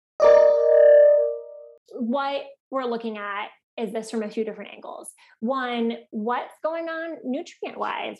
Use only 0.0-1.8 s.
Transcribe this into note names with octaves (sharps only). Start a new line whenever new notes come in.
A#4 D5 D#5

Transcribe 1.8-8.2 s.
what we're looking at is this from a few different angles. One, what's going on nutrient wise?